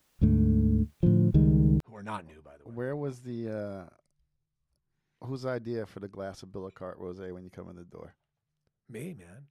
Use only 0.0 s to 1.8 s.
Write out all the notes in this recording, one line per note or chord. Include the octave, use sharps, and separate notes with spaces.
D2 G#2 D3 A3
A2 D3 F3
C#2 D#3 G3 G#3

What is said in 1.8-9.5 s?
are not new, by the way. Where was the, uh, whose idea for the glass of Billecart Rose when you come in the door? Me, man.